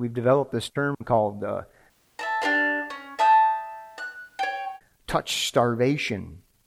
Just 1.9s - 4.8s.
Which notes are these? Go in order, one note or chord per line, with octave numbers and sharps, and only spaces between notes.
E5 A5 A#5
D4 G4 B4 F5
C#4
E5 A5 D#6 G6
F#6
C#5 G5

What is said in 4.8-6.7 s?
touch starvation